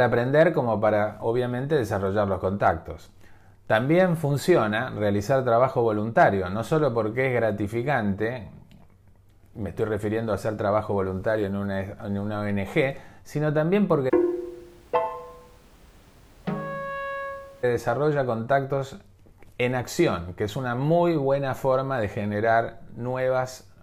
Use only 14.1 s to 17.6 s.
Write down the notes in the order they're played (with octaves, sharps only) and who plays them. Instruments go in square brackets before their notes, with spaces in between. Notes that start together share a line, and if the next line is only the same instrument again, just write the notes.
[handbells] D#4 F4 F#4 B4
B4 E5 A5 C6
[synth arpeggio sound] D#3 F#3 G#3 [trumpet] C#5